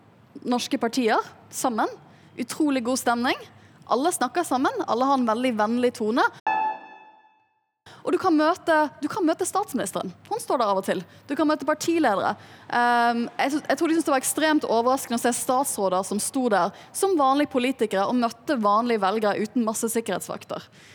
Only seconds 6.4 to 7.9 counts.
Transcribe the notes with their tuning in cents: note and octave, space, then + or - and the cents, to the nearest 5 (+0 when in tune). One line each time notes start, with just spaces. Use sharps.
A5 -25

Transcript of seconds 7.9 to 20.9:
Og du kan møte, du kan møte statsministeren. Hun står der av og til. Du kan møte partiledere. Um, jeg, jeg, tror de syntes det var ekstremt overraskende å se statsråder som sto der som vanlige politikere og møtte vanlige velgere uten masse sikkerhetsvakter.